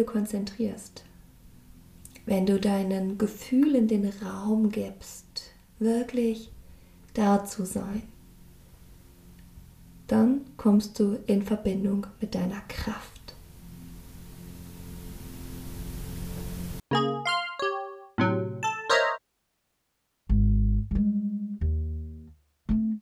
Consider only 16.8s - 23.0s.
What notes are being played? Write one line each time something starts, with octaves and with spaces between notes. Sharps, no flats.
C#3 A#3 G#4
F5 C6 F6
G4 C#5
A2 C3 F#3
A4 A5
A#4 C5 C#5 D#5 E5 A#5
G#1
G3 G#3
D#2
A3 C4